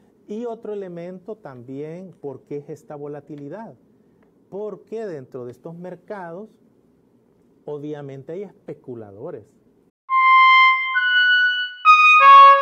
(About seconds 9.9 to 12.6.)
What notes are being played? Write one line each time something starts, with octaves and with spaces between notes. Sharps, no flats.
C6
F#6
D#6
C#5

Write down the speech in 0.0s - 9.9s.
Y otro elemento también, ¿por qué es esta volatilidad? Porque dentro de estos mercados Obviamente hay especuladores,